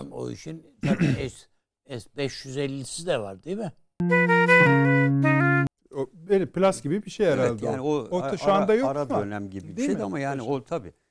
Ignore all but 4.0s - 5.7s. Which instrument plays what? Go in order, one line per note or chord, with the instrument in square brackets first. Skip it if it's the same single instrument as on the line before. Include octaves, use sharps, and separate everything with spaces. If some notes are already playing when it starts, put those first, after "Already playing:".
Already playing: [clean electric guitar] F3
[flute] B4
A#4
B4
[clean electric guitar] D#3
[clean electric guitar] C#3 [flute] A#4
[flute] B4
D#4
F4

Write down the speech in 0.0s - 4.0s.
Hocam o işin S, S550'si de var değil mi?